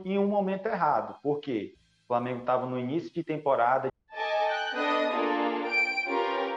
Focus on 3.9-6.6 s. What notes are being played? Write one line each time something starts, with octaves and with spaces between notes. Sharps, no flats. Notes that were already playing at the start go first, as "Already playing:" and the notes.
A4 D#5 G#5 A5 D6
G5 F#6
B3 D4 A4 D#5 D#6
A#3 D4 F4 G#4 A4
G5 D7
C#4 F4 G4 A#4 B4